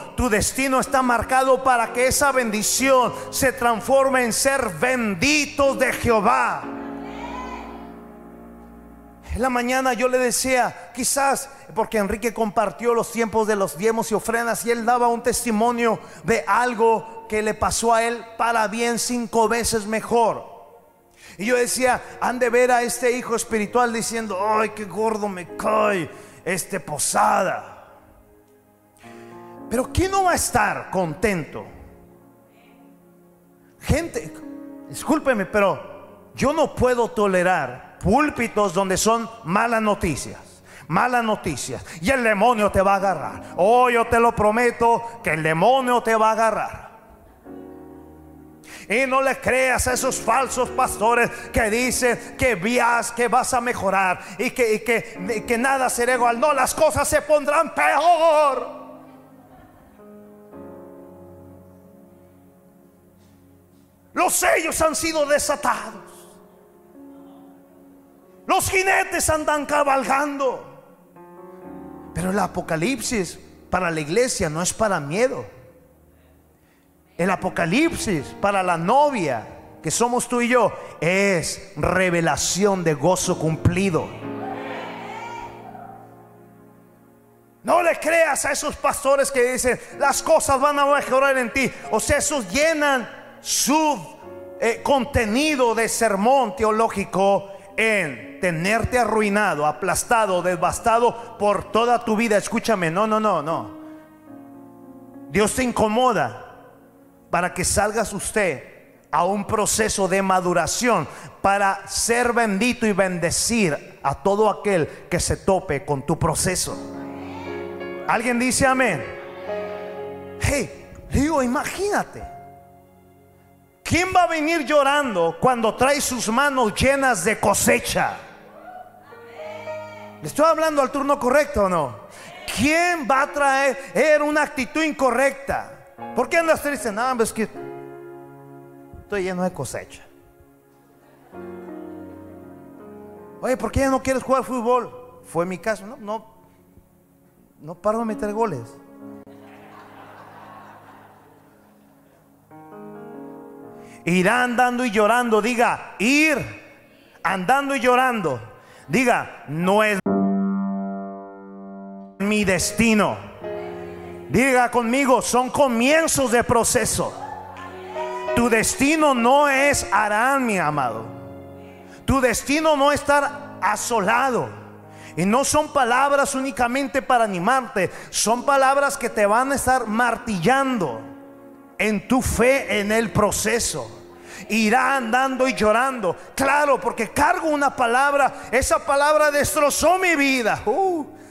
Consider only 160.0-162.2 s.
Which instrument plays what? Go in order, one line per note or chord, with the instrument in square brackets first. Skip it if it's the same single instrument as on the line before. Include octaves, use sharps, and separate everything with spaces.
[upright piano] G2 G3